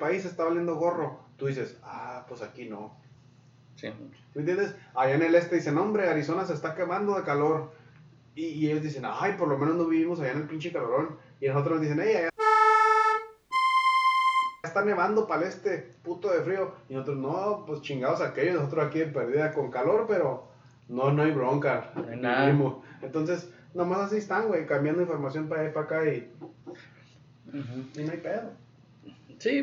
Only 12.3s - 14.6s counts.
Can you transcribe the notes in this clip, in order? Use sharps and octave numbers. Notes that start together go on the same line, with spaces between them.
A4
C6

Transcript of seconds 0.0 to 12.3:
país está valiendo gorro, tú dices, ah, pues aquí no. Sí. ¿Me entiendes? Allá en el este dicen, hombre, Arizona se está quemando de calor. Y, y ellos dicen, ay, por lo menos no vivimos allá en el pinche calorón. Y nosotros dicen, hey, allá